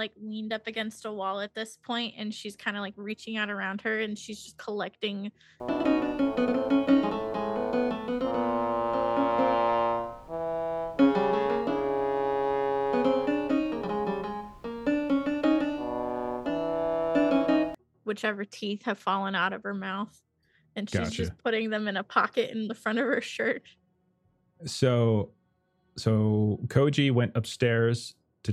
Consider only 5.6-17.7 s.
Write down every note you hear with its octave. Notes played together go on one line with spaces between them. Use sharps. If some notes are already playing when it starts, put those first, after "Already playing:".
Already playing: B2
D4 E4
E4
C#4 D#4
D4
A2 C#4
B3
B3
C4
C#4
A2 C#4 D#4
G#3
A3
G#3
B3
B3
A3
B3
A#2 C4
B3
C4
C#4
C4
E3
C#3 C#4
G3
A3
A#3
C#3 D4 E4
B3
C4
D4
C#4 D#4
C#3 A#3
G3
G#3
G3
G#3
A#3
D4
C#4
D4
C#4 D#4
D4
B2
E3 D4
D4
C#4 D#4
C#4 D#4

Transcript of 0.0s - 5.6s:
like leaned up against a wall at this point, and she's kind of like reaching out around her, and she's just collecting